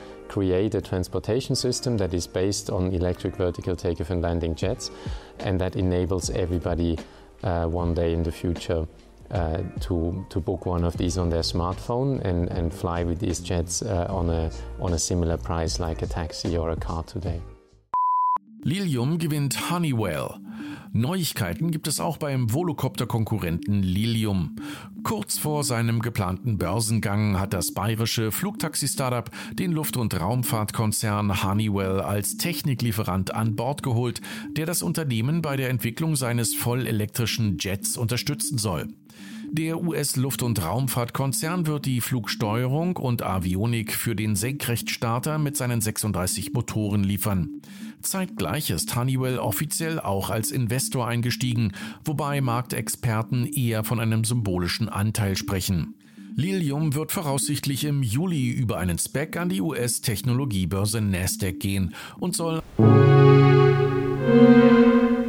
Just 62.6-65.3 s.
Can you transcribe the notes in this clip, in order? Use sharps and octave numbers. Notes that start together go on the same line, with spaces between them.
A2 C#3 F#4 G#4
A#3 B3 C5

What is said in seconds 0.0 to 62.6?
create a transportation system that is based on electric vertical takeoff and landing jets and that enables everybody uh, one day in the future uh, to, to book one of these on their smartphone and, and fly with these jets uh, on, a, on a similar price like a taxi or a car today. Lilium gewinnt Honeywell. Neuigkeiten gibt es auch beim Volocopter-Konkurrenten Lilium. Kurz vor seinem geplanten Börsengang hat das bayerische Flugtaxi-Startup den Luft- und Raumfahrtkonzern Honeywell als Techniklieferant an Bord geholt, der das Unternehmen bei der Entwicklung seines vollelektrischen Jets unterstützen soll. Der US-Luft- und Raumfahrtkonzern wird die Flugsteuerung und Avionik für den Senkrechtstarter mit seinen 36 Motoren liefern. Zeitgleich ist Honeywell offiziell auch als Investor eingestiegen, wobei Marktexperten eher von einem symbolischen Anteil sprechen. Lilium wird voraussichtlich im Juli über einen Spec an die US-Technologiebörse Nasdaq gehen und soll